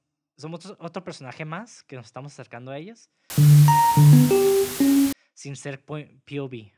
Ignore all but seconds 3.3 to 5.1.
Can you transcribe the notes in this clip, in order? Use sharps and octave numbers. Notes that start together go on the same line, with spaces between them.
D3
A#5
D3
B3
G4
C#4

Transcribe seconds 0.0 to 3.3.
somos otro personaje más que nos estamos acercando a ellos